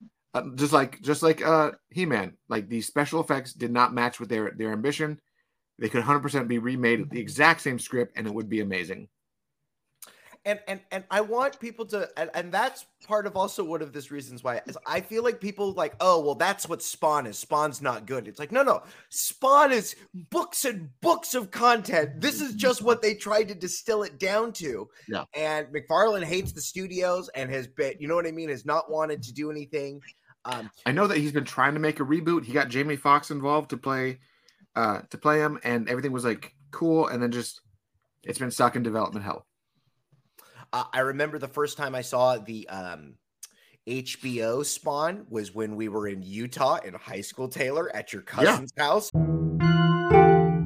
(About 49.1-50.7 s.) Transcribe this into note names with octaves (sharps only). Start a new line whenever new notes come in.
E2 D#3
E3 F4 F#6
E2 D3 G4 A4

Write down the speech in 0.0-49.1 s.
Uh, just like just like uh He-Man, like the special effects did not match with their their ambition. They could 100% be remade with the exact same script and it would be amazing and and and I want people to, and, and that's part of also one of this reasons why is I feel like people like, oh, well, that's what Spawn is. Spawn's not good. It's like, no, no, Spawn is books and books of content. This is just what they tried to distill it down to. Yeah. And McFarlane hates the studios and has been, you know what I mean, has not wanted to do anything. Um, I know that he's been trying to make a reboot. He got Jamie Foxx involved to play, uh, to play him, and everything was like cool, and then just it's been stuck in development hell. Uh, I remember the first time I saw the um, HBO Spawn was when we were in Utah in high school, Taylor, at your cousin's yeah. house.